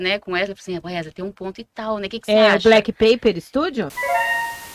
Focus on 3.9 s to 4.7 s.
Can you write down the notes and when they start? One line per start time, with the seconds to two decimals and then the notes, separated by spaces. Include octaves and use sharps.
3.97 B5
4.03 C#5
4.08 F5
4.14 A#5